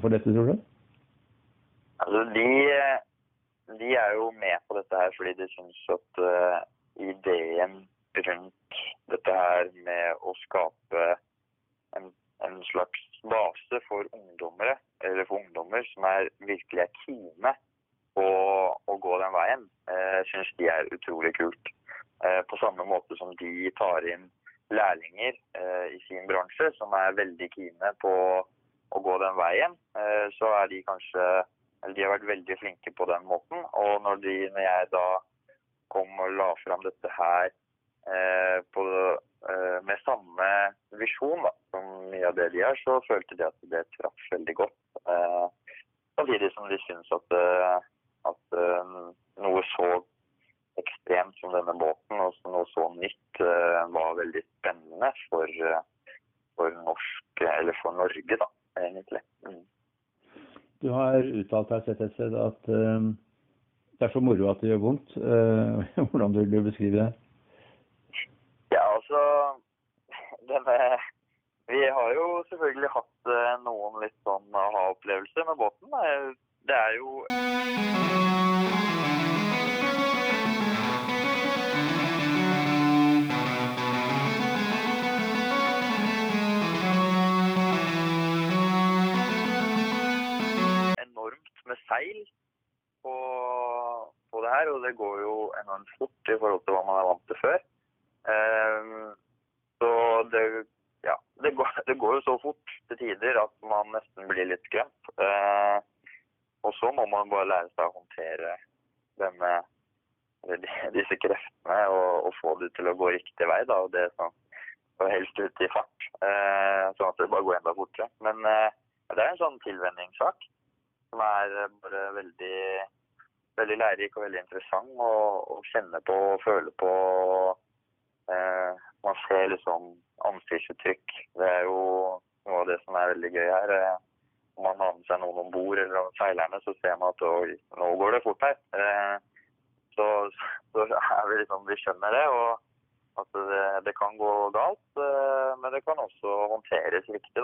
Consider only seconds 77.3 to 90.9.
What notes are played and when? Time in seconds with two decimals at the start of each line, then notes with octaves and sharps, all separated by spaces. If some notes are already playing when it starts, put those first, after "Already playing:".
Already playing: B3
77.78 G#3
77.93 F#3
78.03 E3
78.09 F#3
78.66 A3
78.72 G#3
78.88 E3
79.04 D3
79.19 E3
79.35 G#3
79.51 B3
79.67 B3
79.82 C#4
79.98 C#4
80.14 B3
80.30 A3
80.46 A3
80.61 G#3
80.72 A2
80.83 B2
81.09 B3
81.24 C#4
81.35 B3
81.46 C#4
81.57 B3
81.72 D3
81.88 E3
81.99 D3
82.04 E3
82.19 D3
82.35 F#3
82.51 D3
82.66 D3
83.30 B2
83.46 B2
83.78 B2
83.93 B2
84.09 C#3
84.25 A3
84.40 B3
84.56 G#3
84.72 A3
84.87 B3
85.03 B3
85.19 A3
85.35 B3
85.51 C#4
85.67 B3
85.82 B3
85.90 A3
85.98 G#3
86.06 A3
86.30 G#3
86.61 E3
86.74 E3
86.82 F#3
86.93 F#3
87.56 F#3
87.72 E3
87.87 E3
88.50 F#3
89.14 B3
89.30 A3
89.46 B3
89.61 A3
89.76 A3
89.93 B3
90.40 A3
90.56 F#3